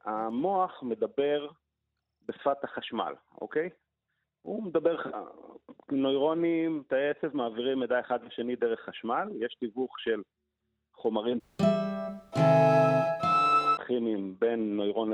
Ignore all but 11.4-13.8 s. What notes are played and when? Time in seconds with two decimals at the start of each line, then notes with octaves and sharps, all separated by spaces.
11.59 G3 E5
12.35 C3 D#3 A4 E5 G#5
13.23 D3 F5 G#5 E6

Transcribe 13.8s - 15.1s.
כימיים בין נוירון